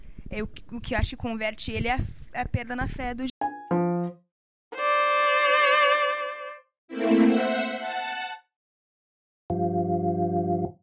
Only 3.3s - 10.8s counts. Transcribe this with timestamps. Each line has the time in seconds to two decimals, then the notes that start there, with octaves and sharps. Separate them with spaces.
3.41 G#5
3.71 F3
4.75 C5 D5
6.88 A3 A#3 C4 E4
7.26 C5 E5 F#5
7.77 F#5 A5
9.50 G2 F3